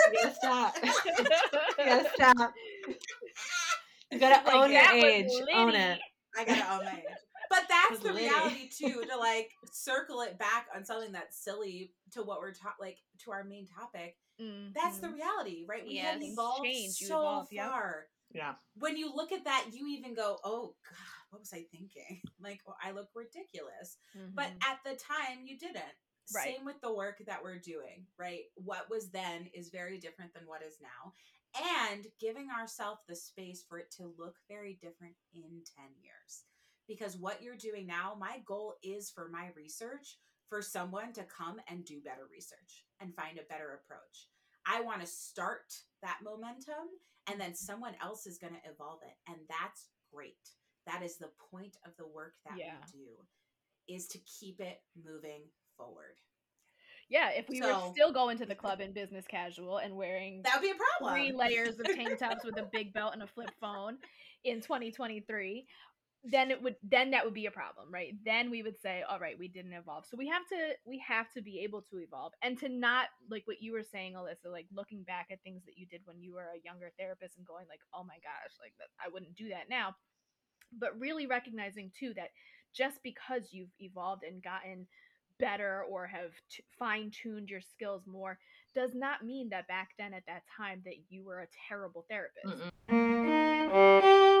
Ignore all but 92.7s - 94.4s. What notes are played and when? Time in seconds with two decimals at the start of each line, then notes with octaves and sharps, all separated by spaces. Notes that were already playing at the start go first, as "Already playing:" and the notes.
92.89 A#3
93.25 D#4
93.71 G3
94.03 G4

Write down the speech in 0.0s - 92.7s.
You gotta stop. You gotta stop. You gotta Like, own your that was age. Own it. I gotta own my age. But that's the reality too. To like circle it back on something that's silly to what we're ta- like to our main topic. That's the Mhm. reality, right? We have evolved Change, so evolve, far. Yeah. When you look at that, you even go, "Oh God, what was I thinking? Like, oh, I look ridiculous." But Mhm. at the time, you didn't. Right. Same with the work that we're doing, right? What was then is very different than what is now. And giving ourselves the space for it to look very different in 10 years. Because what you're doing now, my goal is for my research for someone to come and do better research and find a better approach. I want to start that momentum and then mm-hmm. someone else is going to evolve it. And that's great. That is the point of the work that Yeah. we do is to keep it moving forward. yeah, if we So- were still going to the club in business casual and wearing That would be a problem. three layers of tank tops with a big belt and a flip phone in 2023 then it would then that would be a problem right? Then we would say all right we didn't evolve. So we have to we have to be able to evolve and to not like what you were saying alyssa like looking back at things that you did when you were a younger therapist and going like oh my gosh like that, i wouldn't do that now. But really recognizing too that just because you've evolved and gotten better or have t- fine-tuned your skills more does not mean that back then at that time that you were a terrible therapist.